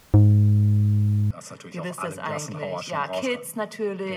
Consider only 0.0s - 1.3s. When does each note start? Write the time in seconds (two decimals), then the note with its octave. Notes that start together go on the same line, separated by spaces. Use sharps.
0.14 G#2